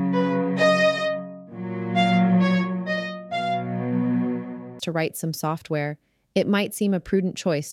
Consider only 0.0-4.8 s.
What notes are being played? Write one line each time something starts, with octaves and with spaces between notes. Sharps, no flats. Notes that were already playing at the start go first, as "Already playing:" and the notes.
Already playing: C#3 F#3
B4
D#5
A#2 F#3
F5
C#5
D#5
B2 F#3 F5